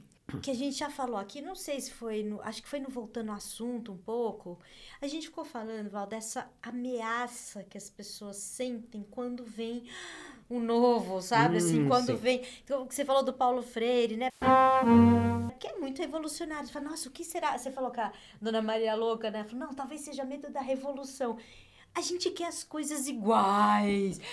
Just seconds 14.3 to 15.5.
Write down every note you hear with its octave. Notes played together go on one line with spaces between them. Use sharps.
C4
G2 A#3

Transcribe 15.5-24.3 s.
Porque é muito revolucionário. Você fala, nossa, o que será? Você falou com a Dona Maria Louca, né? Falou, não, talvez seja medo da revolução. A gente quer as coisas iguais.